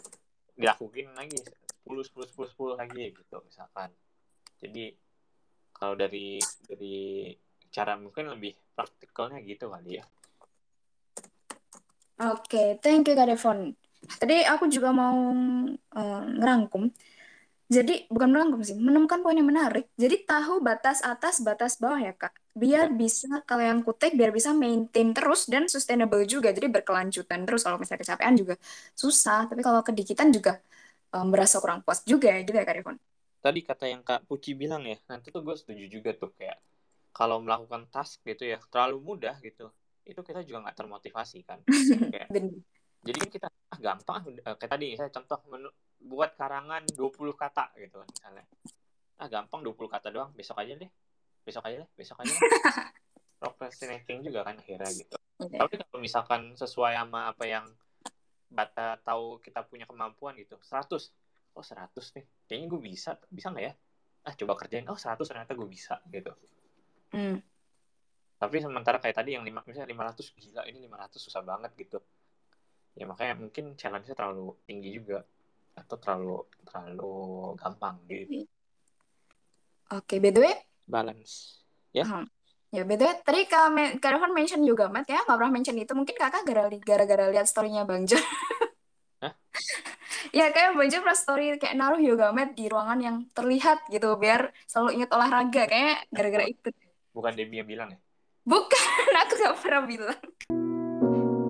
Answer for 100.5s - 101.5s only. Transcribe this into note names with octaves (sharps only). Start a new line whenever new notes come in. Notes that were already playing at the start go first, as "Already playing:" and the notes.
Already playing: B2 E4
B2 A#3 C#4